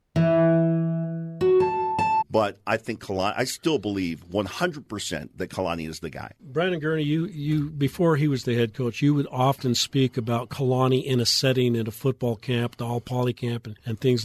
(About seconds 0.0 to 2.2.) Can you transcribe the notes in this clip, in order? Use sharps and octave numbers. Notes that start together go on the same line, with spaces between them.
E3
F#4
A5
A5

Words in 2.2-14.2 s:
But I think Kalani, I still believe 100% that Kalani is the guy. Brandon Gurney, you, you before he was the head coach, you would often speak about Kalani in a setting at a football camp, the all poly camp, and, and things